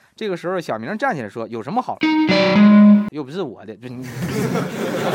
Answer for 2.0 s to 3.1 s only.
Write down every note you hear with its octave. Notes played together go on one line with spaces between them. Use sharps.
D#4
F#3 D5
G#3